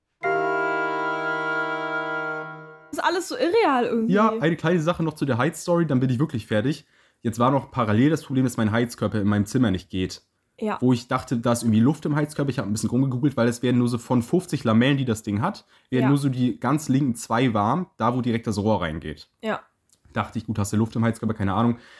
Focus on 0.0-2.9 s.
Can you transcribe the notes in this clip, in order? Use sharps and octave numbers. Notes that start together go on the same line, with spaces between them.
D#3 E4 G4 F5 F6 C7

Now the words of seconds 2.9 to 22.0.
ist alles so irreal irgendwie. Ja, eine kleine Sache noch zu der Heizstory, dann bin ich wirklich fertig. Jetzt war noch parallel das Problem, dass mein Heizkörper in meinem Zimmer nicht geht. ja. Wo ich dachte, da ist irgendwie Luft im Heizkörper. Ich habe ein bisschen rumgegoogelt, weil es werden nur so von 50 Lamellen, die das Ding hat, werden Ja. nur so die ganz linken zwei warm, da wo direkt das Rohr reingeht. ja. Dachte ich, gut, hast du Luft im Heizkörper, keine Ahnung.